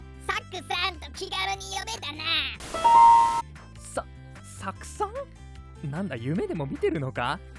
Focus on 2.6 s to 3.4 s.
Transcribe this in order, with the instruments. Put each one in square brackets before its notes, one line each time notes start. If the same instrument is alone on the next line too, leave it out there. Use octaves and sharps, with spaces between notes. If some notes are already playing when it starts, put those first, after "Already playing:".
[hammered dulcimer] E5
A#5
C6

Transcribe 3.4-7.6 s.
さサクさんなんだ夢でも見てるのか？